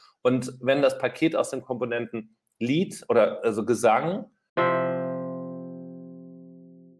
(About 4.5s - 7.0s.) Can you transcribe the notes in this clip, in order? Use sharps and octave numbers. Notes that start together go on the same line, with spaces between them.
C3 F3 E5